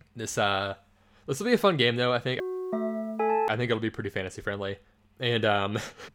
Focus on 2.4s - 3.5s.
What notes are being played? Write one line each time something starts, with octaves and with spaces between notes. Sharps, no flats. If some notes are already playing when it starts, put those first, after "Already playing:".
Already playing: F#4
A3 E5
A4 G#5
A5